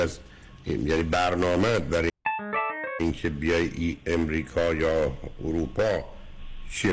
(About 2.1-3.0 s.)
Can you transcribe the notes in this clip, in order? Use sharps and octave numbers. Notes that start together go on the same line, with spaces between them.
A5
G#3
A4 D5 E5 A5
D#4
C5 C#5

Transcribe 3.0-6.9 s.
اینکه بیای ای امریکا یا اروپا چیه؟